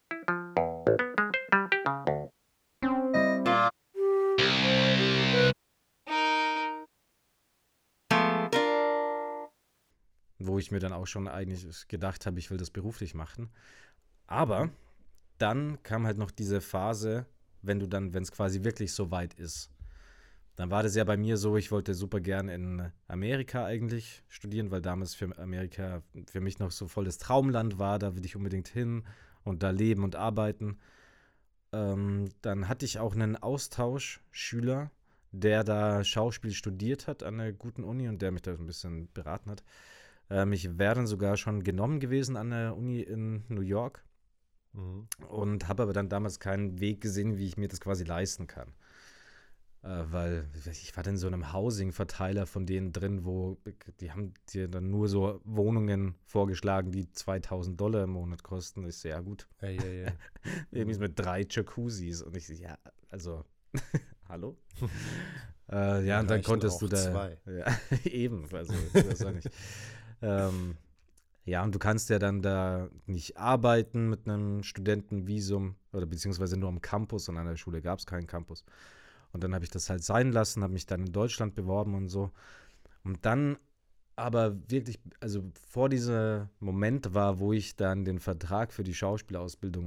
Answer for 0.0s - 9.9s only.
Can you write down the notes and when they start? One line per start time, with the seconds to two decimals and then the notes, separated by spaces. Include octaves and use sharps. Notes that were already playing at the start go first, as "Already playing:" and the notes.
0.11 E4
0.28 F3
0.57 E2
0.87 A1
0.99 B3
1.18 G#3
1.34 C5
1.52 G3
1.72 G4
1.86 C#3
2.07 D2
2.82 C4 C#4
3.13 G3 E4 D#5
3.46 A#2 F4
3.96 G4
4.39 C2
4.62 C5
4.98 G4
5.31 B4
6.08 D#4 A#4
8.11 F3 G#3 A3 B3
8.53 D4 F4 A#4